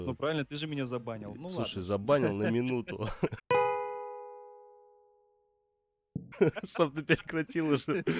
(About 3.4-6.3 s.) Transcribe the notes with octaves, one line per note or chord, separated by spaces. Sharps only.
G#4 B4